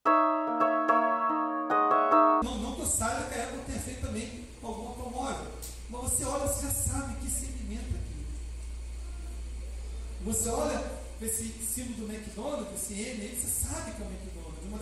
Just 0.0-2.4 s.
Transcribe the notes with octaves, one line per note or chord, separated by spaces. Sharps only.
D#4 C#5 E5
A#3
C#5 E5
A#3 C#5 E5
D#4
G#3 D#5 F#5
C#5 E5
D#4 C#5 E5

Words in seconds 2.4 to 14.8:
Não, não que eu saiba que a Apple tenha feito também algum automóvel. Mas você olha, você já sabe que segmento é aqui. Você olha, esse símbolo do McDonald's, esse M, você sabe que é o McDonald's.